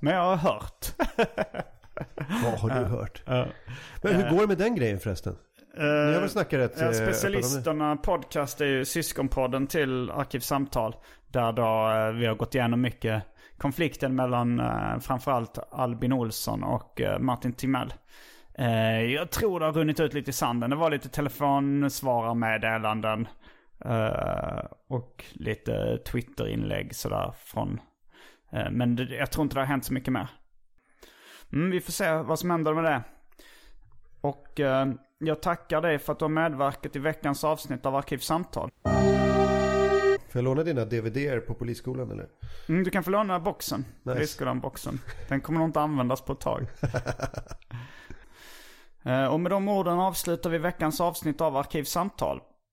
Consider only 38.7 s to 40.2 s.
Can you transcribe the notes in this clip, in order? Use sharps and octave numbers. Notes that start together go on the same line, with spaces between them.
C2 G4 D#5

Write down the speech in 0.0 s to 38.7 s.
Men jag har hört. Vad har du hört? Men hur går det med den grejen förresten? Ni har väl snackat rätt eh, det? specialisterna podcast är ju syskonpodden till Arkivsamtal. Där då eh, vi har gått igenom mycket konflikten mellan eh, framförallt Albin Olsson och eh, Martin Timell. Eh, jag tror det har runnit ut lite i sanden. Det var lite telefonsvararmeddelanden. Eh, och lite Twitterinlägg sådär från... Eh, men jag tror inte det har hänt så mycket mer. Mm, vi får se vad som händer med det. Och eh, jag tackar dig för att du har medverkat i veckans avsnitt av Arkivsamtal.